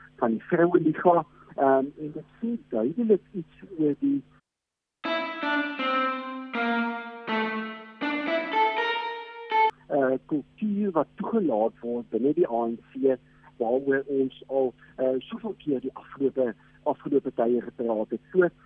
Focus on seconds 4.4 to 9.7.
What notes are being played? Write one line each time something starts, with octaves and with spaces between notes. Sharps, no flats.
E4
D4
C4
A#3
A3
D4
E4
A4
A#4
A4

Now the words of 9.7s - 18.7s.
uh kultuur wat toegelaat word binne die ANC waaroor ons al uh, soveel keer die afgelope afgelope tye gepraat het. So